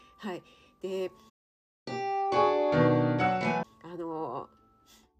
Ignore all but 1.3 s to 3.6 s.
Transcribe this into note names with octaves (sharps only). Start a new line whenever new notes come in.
G4
D4 F#4 G#4 G#5 C#6
B2 D#3
F#3 F#5 E6
E3 A3 G#5